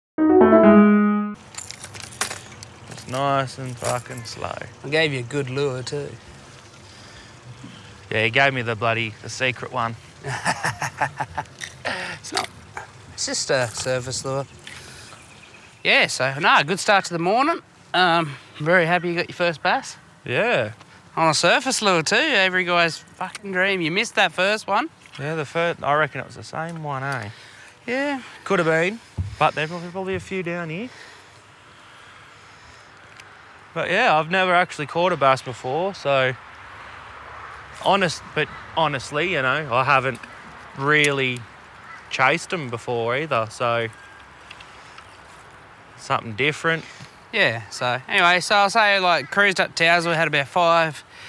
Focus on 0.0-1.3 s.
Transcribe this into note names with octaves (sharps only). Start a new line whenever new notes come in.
D#4
F#4
A3
E4
G#3